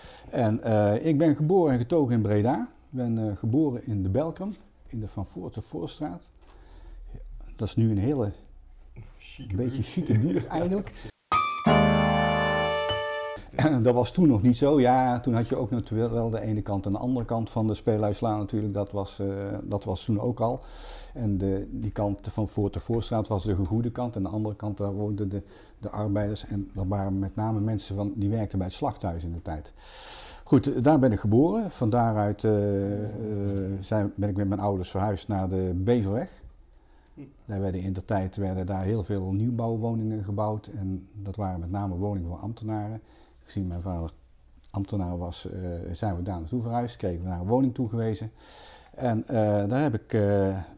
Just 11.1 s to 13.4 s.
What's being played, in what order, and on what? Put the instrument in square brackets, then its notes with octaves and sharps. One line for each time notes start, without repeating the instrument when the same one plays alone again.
[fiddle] D6 [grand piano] D#6
[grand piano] D#2 G#3 [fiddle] A4 D5
[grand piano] F#7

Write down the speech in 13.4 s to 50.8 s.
En dat was toen nog niet zo. Ja, toen had je ook natuurlijk wel de ene kant en de andere kant van de Speelhuislaan natuurlijk. Dat was, eh, dat was toen ook al. En de, die kant van Voort de Voorstraat was de goede kant. En de andere kant daar woonden de, de arbeiders. En dat waren met name mensen van, die werkten bij het slachthuis in de tijd. Goed, eh, daar ben ik geboren. Van daaruit eh, zijn, ben ik met mijn ouders verhuisd naar de Beverweg. Daar werden in de tijd werden daar heel veel nieuwbouwwoningen gebouwd. En dat waren met name woningen voor ambtenaren. Gezien mijn vader ambtenaar was, eh, zijn we daar naartoe verhuisd. Kregen we naar een woning toegewezen. En eh, daar heb ik eh,